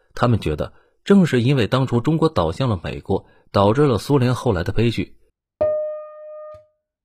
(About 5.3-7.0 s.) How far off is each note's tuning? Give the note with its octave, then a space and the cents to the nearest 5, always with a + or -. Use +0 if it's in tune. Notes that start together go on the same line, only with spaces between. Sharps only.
D#5 -35